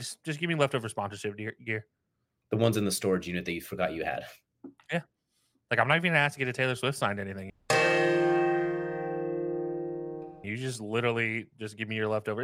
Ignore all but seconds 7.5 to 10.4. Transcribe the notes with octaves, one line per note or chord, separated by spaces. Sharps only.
D#3 F3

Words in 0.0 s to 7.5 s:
Just just give me leftover sponsorship gear. The ones in the storage unit that you forgot you had. Yeah. Like I'm not even gonna to get a Taylor Swift signed anything.